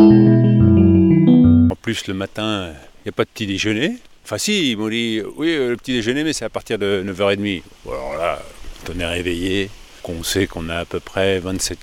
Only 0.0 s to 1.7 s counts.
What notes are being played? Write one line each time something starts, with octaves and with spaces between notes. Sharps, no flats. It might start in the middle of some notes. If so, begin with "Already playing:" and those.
Already playing: G#3 E4
B2
B2
G#3
F#2
F#3
F#3
D#3
B3
F#2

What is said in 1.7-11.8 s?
en plus le matin, il n'y a pas de petit déjeuner. Enfin si, ils m'ont dit, oui, euh, le petit déjeuner, mais c'est à partir de 9h30. alors là, on est réveillé, qu'on sait qu'on a à peu près 27